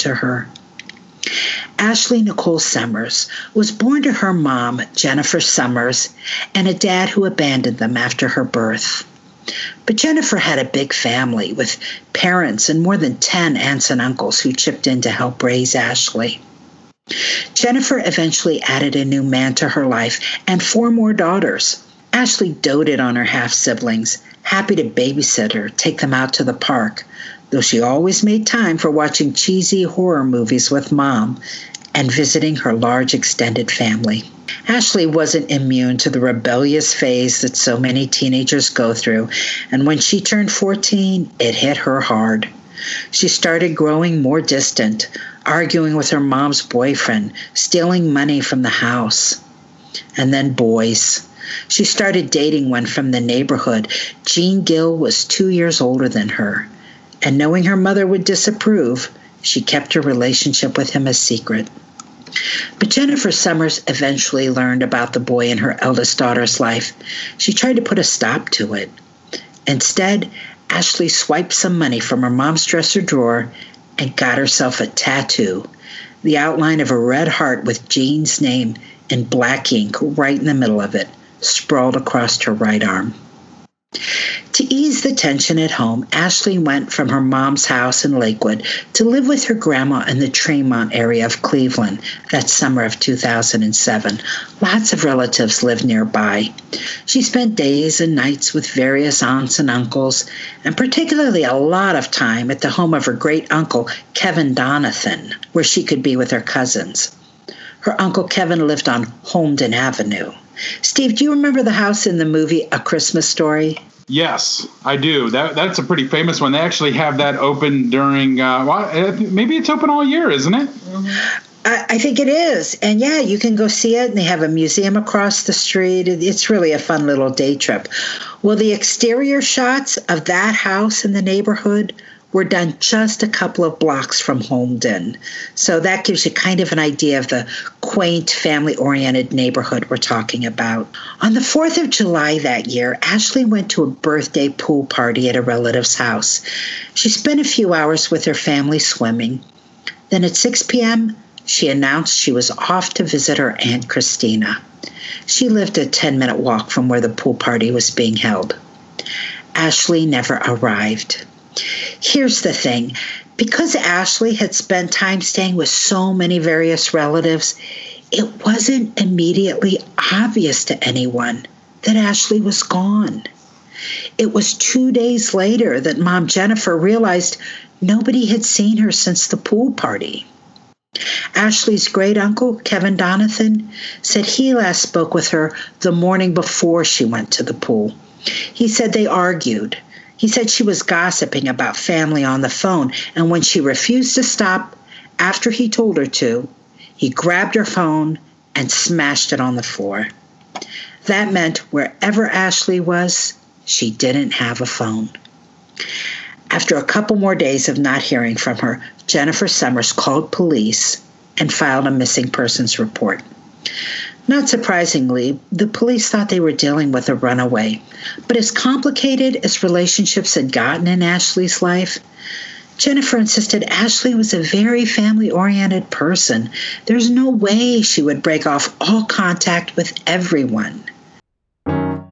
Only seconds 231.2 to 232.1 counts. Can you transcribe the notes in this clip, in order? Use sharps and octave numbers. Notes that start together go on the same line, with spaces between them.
F#2 D#3 F#3 C#4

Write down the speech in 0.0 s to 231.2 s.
to her? Ashley Nicole Summers was born to her mom, Jennifer Summers, and a dad who abandoned them after her birth. But Jennifer had a big family with parents and more than 10 aunts and uncles who chipped in to help raise Ashley. Jennifer eventually added a new man to her life and four more daughters. Ashley doted on her half siblings, happy to babysit her, take them out to the park, though she always made time for watching cheesy horror movies with mom, and visiting her large extended family. Ashley wasn't immune to the rebellious phase that so many teenagers go through, and when she turned 14, it hit her hard. She started growing more distant, arguing with her mom's boyfriend, stealing money from the house. And then boys. She started dating one from the neighborhood. Jean Gill was two years older than her, and knowing her mother would disapprove, she kept her relationship with him a secret. But Jennifer Summers eventually learned about the boy in her eldest daughter's life. She tried to put a stop to it. Instead, Ashley swiped some money from her mom's dresser drawer and got herself a tattoo the outline of a red heart with Jean's name in black ink right in the middle of it, sprawled across her right arm. To ease the tension at home, Ashley went from her mom's house in Lakewood to live with her grandma in the Tremont area of Cleveland that summer of 2007. Lots of relatives lived nearby. She spent days and nights with various aunts and uncles, and particularly a lot of time at the home of her great uncle, Kevin Donathan, where she could be with her cousins. Her uncle Kevin lived on Holmden Avenue. Steve, do you remember the house in the movie A Christmas Story? Yes, I do. That that's a pretty famous one. They actually have that open during. Uh, well, maybe it's open all year, isn't it? I, I, think it is, and yeah, you can go see it. And they have a museum across the street. It's really a fun little day trip. Well, the exterior shots of that house in the neighborhood were done just a couple of blocks from Holmden. So that gives you kind of an idea of the quaint, family oriented neighborhood we're talking about. On the 4th of July that year, Ashley went to a birthday pool party at a relative's house. She spent a few hours with her family swimming. Then at 6 p.m., she announced she was off to visit her Aunt Christina. She lived a 10 minute walk from where the pool party was being held. Ashley never arrived. Here's the thing because Ashley had spent time staying with so many various relatives, it wasn't immediately obvious to anyone that Ashley was gone. It was two days later that Mom Jennifer realized nobody had seen her since the pool party. Ashley's great uncle, Kevin Donathan, said he last spoke with her the morning before she went to the pool. He said they argued he said she was gossiping about family on the phone, and when she refused to stop after he told her to, he grabbed her phone and smashed it on the floor. That meant wherever Ashley was, she didn't have a phone. After a couple more days of not hearing from her, Jennifer Summers called police and filed a missing persons report. Not surprisingly, the police thought they were dealing with a runaway. But as complicated as relationships had gotten in Ashley's life, Jennifer insisted Ashley was a very family oriented person. There's no way she would break off all contact with everyone.